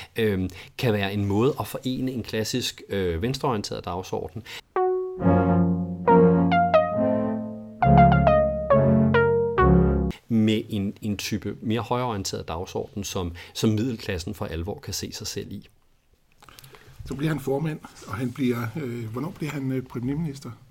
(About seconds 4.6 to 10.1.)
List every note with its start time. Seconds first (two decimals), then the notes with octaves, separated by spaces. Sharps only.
4.76 F#4
5.20 F#2 F3 A#3 C#4
6.08 F#2 F3 A#3 C#4 A#4
6.52 F5
6.74 D#5
6.95 A2 A3 C4
7.82 C#2 C#3 F3 A3 F5
7.98 F5
8.12 F5
8.27 D#5
8.70 F#2 C#3 A3 C#5
9.14 A#4
9.58 C#2 C#3 F3 F#4